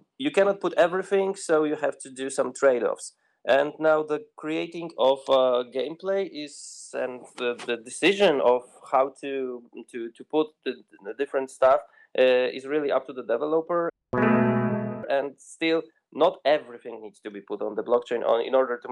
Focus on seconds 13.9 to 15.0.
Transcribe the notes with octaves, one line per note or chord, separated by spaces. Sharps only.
B2 G#3 A3